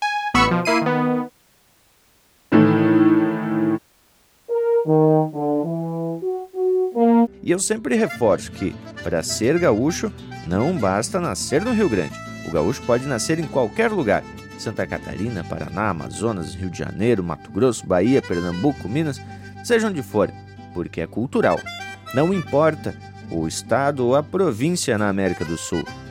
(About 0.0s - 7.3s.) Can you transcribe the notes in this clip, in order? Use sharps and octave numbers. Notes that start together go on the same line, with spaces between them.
G#5
A1 B3 B5 C#6 E6 C#7
B2 F3
A#3 E4 C7 D#7
D#3 B3
A2 D#3 E3 A3
A#4
D#3
D3
E3
F#4
F#4
A#3